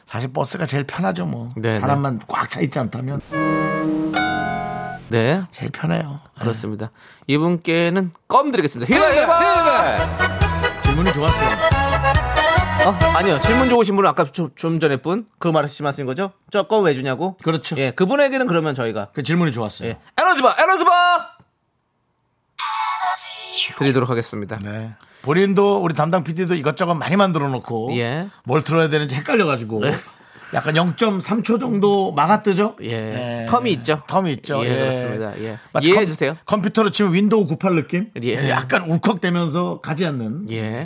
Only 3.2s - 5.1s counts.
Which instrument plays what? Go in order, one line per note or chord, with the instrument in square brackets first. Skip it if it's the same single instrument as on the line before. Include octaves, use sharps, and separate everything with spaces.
[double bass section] D#3 E3 G3 [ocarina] D#4 [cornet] C#5
[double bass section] F1 [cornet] G#3 [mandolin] F5 F#5